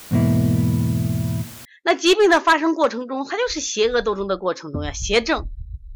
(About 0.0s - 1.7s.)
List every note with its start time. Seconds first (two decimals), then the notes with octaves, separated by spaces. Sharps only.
0.11 E2 G#2 B2 A#3 E4